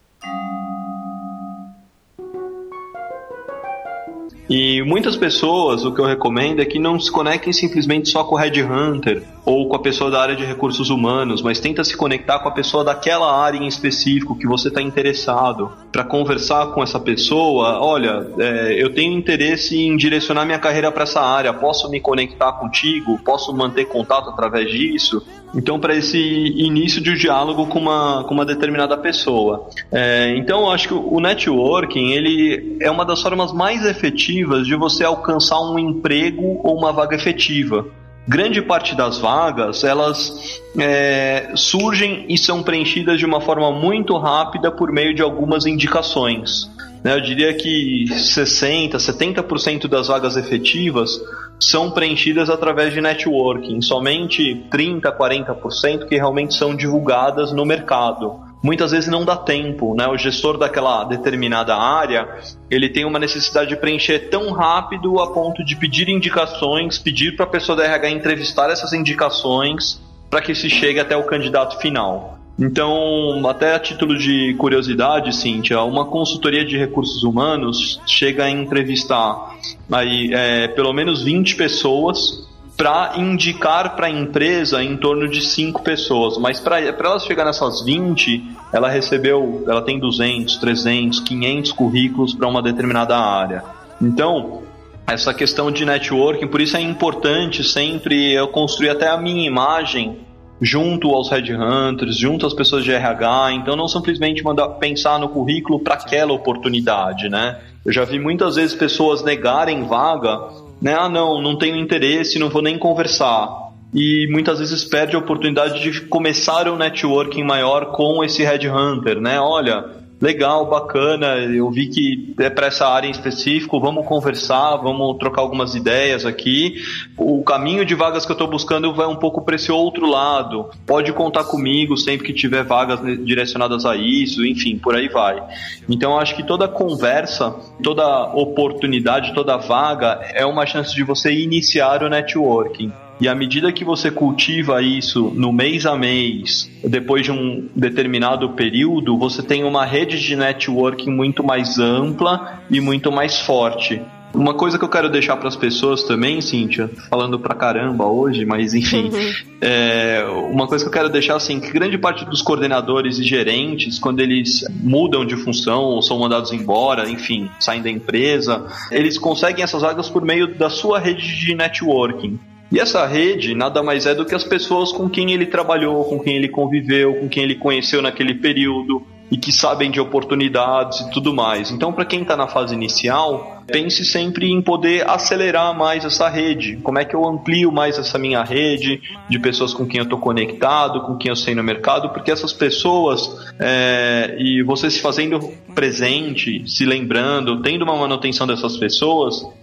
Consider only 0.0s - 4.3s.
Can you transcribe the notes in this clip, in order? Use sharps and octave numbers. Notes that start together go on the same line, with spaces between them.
F#3 G3 C#4 F5 D#6
F#4
F#4
C#6
F5
C5
B4
C#5
G5
F5
E4